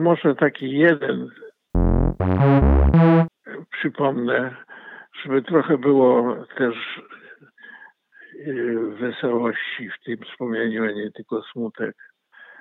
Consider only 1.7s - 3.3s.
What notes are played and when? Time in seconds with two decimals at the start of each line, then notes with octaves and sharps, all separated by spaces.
1.75 F1
2.20 F#2
2.40 C#3
2.61 C#2
2.94 E3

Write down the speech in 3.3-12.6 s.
przypomnę, żeby trochę było też y, wesołości w tym wspomnieniu, a nie tylko smutek.